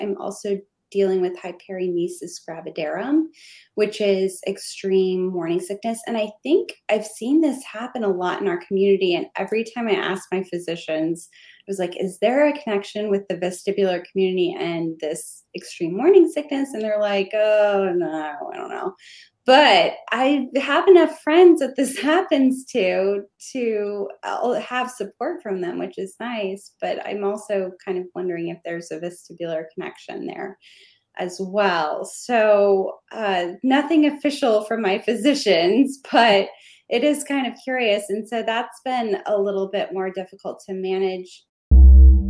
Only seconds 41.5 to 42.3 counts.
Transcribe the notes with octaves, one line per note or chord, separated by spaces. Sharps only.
C2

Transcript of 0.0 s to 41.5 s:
I'm also dealing with hyperemesis gravidarum, which is extreme morning sickness. And I think I've seen this happen a lot in our community. And every time I ask my physicians, I was like, is there a connection with the vestibular community and this extreme morning sickness? And they're like, oh, no, I don't know but I have enough friends that this happens to to have support from them, which is nice. But I'm also kind of wondering if there's a vestibular connection there as well. So uh, nothing official from my physicians, but it is kind of curious. And so that's been a little bit more difficult to manage